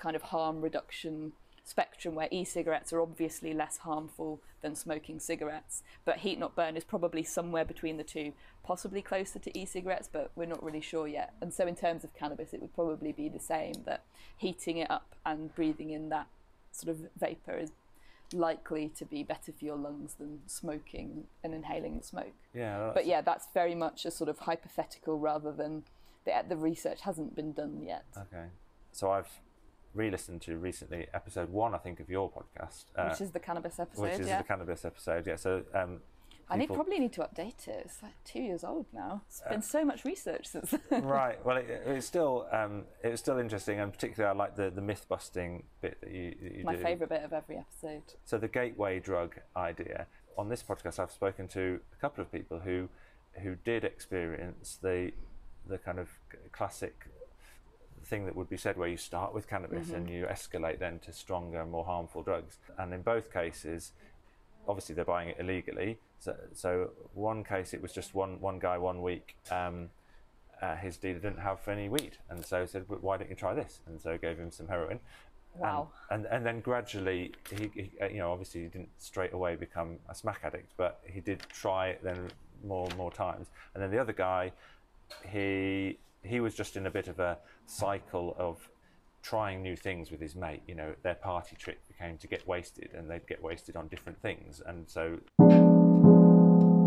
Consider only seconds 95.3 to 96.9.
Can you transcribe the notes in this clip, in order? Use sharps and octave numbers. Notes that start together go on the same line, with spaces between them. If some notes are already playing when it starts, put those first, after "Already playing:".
F3 G#3 B3 D4
F3 G#3 B3 D4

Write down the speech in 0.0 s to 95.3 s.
kind of harm reduction spectrum where e-cigarettes are obviously less harmful than smoking cigarettes but heat not burn is probably somewhere between the two possibly closer to e-cigarettes but we're not really sure yet. And so in terms of cannabis it would probably be the same that heating it up and breathing in that sort of vapor is likely to be better for your lungs than smoking and inhaling the smoke yeah but yeah, that's very much a sort of hypothetical rather than the, the research hasn't been done yet. Okay. So I've re-listened to recently episode one, I think, of your podcast, uh, which is the cannabis episode. which is yeah, the cannabis episode. Yeah. So um, I need probably need to update it. It's like two years old now. It's been so much research since. right. Well, it, it's still um, it was still interesting, and particularly I like the the myth busting bit that you, that you My do. favourite bit of every episode. So the gateway drug idea. On this podcast, I've spoken to a couple of people who who did experience the the kind of classic thing that would be said where you start with cannabis and you escalate then to stronger, more harmful drugs. And in both cases, obviously they're buying it illegally. So, so one case it was just one one guy one week. Um, uh, his dealer didn't have any weed, and so said, "Well, "Why don't you try this?" And so gave him some heroin. Wow. And, and and then gradually, he, he uh, you know obviously he didn't straight away become a smack addict, but he did try it then more and more times. And then the other guy, he he was just in a bit of a cycle of trying new things with his mate. You know, their party trick became to get wasted, and they'd get wasted on different things. And so,